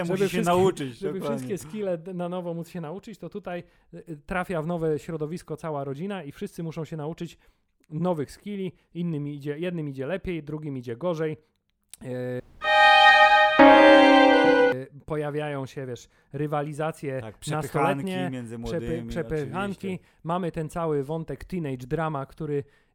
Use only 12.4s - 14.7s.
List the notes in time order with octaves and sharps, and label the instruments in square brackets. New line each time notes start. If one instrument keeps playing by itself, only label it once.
[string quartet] D#5 G5 G#5
[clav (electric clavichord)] C#4 D#4 [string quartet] G4 C5
[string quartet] B4